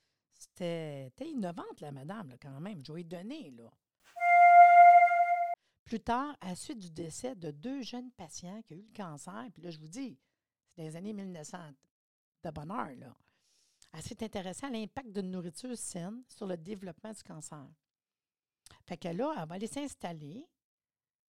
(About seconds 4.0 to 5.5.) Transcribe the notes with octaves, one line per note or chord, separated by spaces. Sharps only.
F5